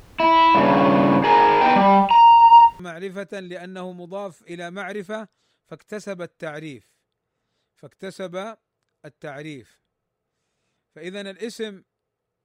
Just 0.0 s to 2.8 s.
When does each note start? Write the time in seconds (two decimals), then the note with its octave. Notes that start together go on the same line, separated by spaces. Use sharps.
0.20 E4
0.55 G2 C#3
1.24 G#4 A#4
1.61 B3 D#4 G5
1.76 G3
2.11 A#5